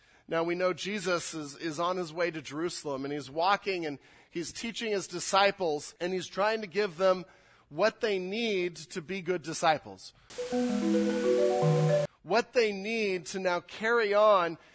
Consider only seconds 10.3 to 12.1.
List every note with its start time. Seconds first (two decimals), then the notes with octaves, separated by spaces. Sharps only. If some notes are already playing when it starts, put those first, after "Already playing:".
10.38 B4
10.52 B3
10.69 G#3
10.82 E4
10.94 B4
11.10 B4
11.24 F#4
11.38 D5
11.50 F#5
11.62 D#3
11.76 C#5
11.89 D5